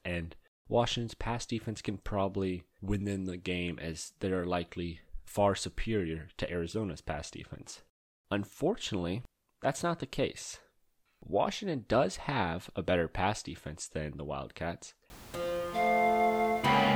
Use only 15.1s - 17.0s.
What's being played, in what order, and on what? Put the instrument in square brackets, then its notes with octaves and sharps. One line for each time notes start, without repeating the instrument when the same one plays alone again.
[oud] F3
[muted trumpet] A3 [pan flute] F5
[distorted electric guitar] C#2 [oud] A#3 C#4 F#4 [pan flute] G5 [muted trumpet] B5